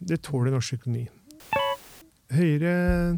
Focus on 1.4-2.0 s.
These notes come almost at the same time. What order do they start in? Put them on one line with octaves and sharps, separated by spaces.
A5 C#5 B5